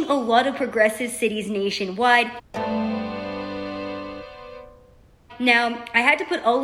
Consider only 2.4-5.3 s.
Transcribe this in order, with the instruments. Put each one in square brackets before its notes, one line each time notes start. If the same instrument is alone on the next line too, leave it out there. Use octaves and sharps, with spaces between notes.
[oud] G2 A3 [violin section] B3 C5 D5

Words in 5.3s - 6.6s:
Now, I had to put all